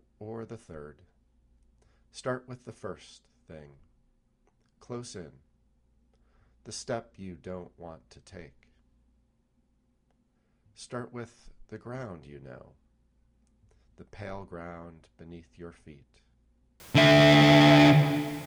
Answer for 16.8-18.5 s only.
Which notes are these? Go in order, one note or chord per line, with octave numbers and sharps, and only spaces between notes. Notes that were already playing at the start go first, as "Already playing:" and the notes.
D3 E5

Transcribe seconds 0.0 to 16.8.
or the third. Start with the first thing. Close in. The step you don't want to take. Start with the ground you know the pale ground beneath your feet,